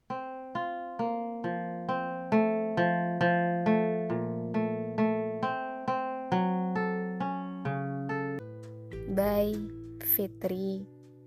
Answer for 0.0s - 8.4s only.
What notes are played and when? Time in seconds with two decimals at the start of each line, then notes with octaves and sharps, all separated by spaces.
0.10 C4
0.55 F4
0.99 A#3
1.44 F3
1.89 C4
2.32 A3
2.77 F3
3.21 F3
3.66 A3
4.10 A#2
4.54 A3
4.98 A3
5.43 C4
5.88 C4
6.32 F#3
6.75 A4
7.20 C#4
7.65 C#3
8.09 A4